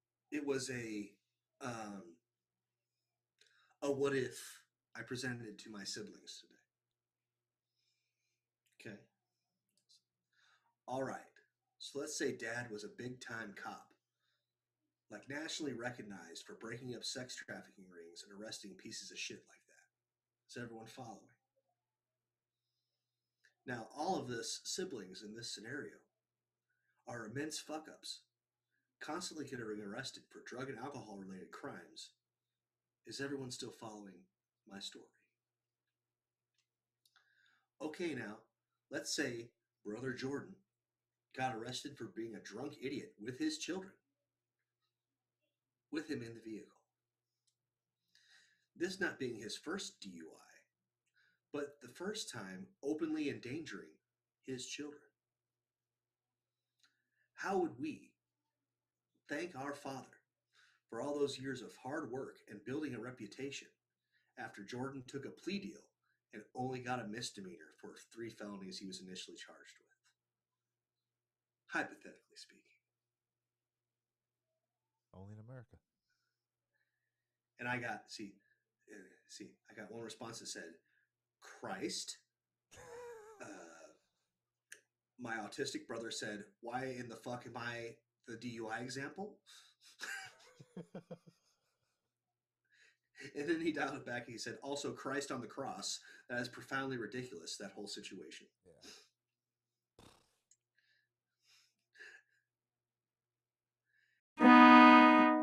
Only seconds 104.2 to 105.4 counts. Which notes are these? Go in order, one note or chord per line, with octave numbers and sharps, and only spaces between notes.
B3 D#4